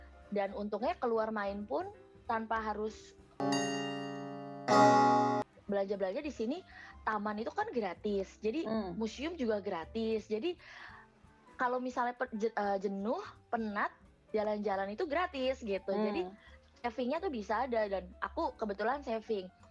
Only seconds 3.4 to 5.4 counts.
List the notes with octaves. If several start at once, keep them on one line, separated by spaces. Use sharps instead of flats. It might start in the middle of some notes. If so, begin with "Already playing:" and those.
Already playing: C#3 G3
A#5
B2 G#3 C#4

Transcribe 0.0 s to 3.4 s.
Dan untungnya keluar main pun tanpa harus